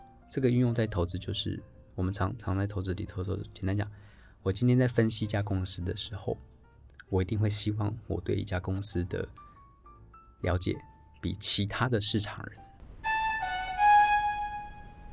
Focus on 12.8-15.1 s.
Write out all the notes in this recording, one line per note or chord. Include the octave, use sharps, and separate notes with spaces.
A5
F#5
G#5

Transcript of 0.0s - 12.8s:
这个运用在投资，就是我们常常在投资里头说，简单讲，我今天在分析一家公司的时候，我一定会希望我对一家公司的了解比其他的市场人